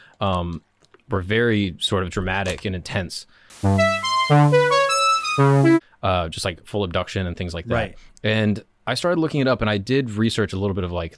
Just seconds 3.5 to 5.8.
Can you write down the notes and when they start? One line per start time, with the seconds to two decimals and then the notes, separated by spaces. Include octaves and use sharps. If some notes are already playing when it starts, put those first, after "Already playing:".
3.63 G2
3.77 E5
4.03 C6
4.29 D3
4.52 B4
4.70 C#5
4.89 E6
5.22 D#6
5.38 C#3
5.63 E4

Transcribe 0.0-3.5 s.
um, were very sort of dramatic and intense,